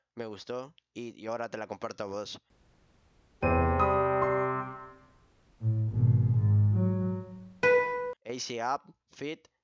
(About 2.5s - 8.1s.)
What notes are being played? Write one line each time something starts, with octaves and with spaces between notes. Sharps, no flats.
E2 C3 C4 C5 D#7
G3 B5 D#6
C6
A2
G#1 B2
G#2
F#3
B4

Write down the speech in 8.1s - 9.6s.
AC Up, Fit,